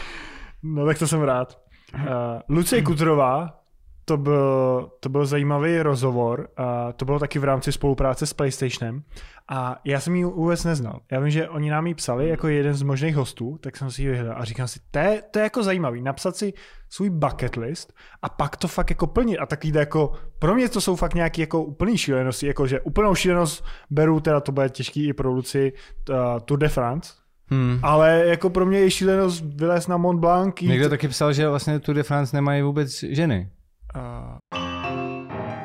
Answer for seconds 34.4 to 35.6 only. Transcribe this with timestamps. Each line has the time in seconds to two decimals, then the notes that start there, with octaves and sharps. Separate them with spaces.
34.52 F2 C#6 D6 E7 F#7
34.83 C3 F4 C#6 E7
35.29 A#1 D#2 G#2
35.50 G5